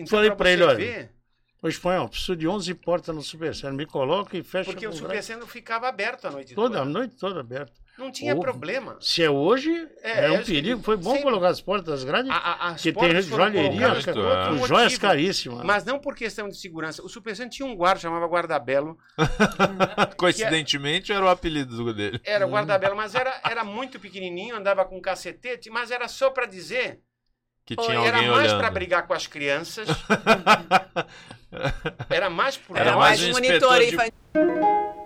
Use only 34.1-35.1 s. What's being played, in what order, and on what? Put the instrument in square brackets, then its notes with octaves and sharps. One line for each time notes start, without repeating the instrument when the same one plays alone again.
[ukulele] D#4
F4
B4
D#4
G#4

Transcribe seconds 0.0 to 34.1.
Então, falei você ele, olha, Ô, espanhol, preciso de 11 portas no Supercentro. Me coloca e fecha Porque o Supercentro ficava aberto a noite Toda toda. a noite toda aberta. Não tinha Ô, problema. Se é hoje, É, é, um é, perigo. Foi bom sempre- colocar as portas grandes, A- a- as que portas tem joalheria, com joias caríssimas. Mas não por questão de segurança. O Supercentro tinha um guarda, chamava Guardabelo. Coincidentemente era o apelido dele. Era o guardabelo, mas era, era muito pequenininho, andava com cacetete, mas era só pra dizer. Que Pô, tinha era alguém mais olhando. pra brigar com as crianças. era mais por Era Era mais mais um monitor infantil.